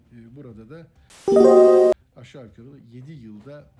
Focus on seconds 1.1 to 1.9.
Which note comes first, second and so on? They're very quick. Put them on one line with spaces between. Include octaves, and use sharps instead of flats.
G4 A#3 D#5 F#4 C5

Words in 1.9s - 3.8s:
aşağı yukarı 7 yılda